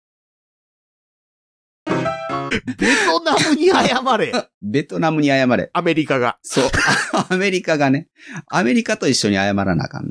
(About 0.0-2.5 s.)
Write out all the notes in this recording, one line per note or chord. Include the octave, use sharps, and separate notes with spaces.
C3 E3 F#3 D#4
E5 G5 E6
C#3 F4 C#6